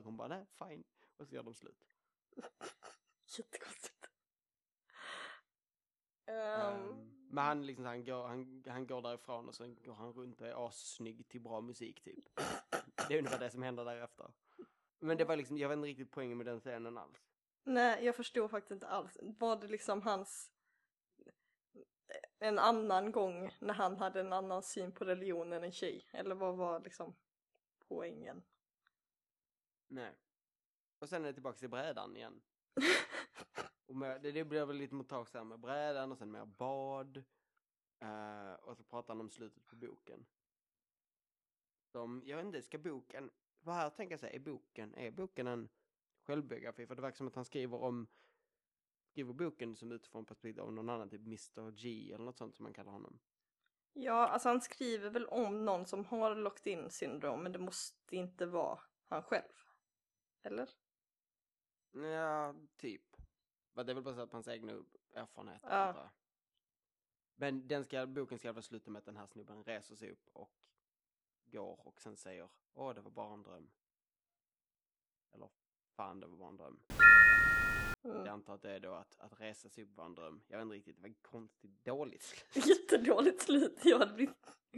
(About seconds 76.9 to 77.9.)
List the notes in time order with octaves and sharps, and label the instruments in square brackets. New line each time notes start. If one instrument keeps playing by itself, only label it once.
[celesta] F6 A6 A#6 D#7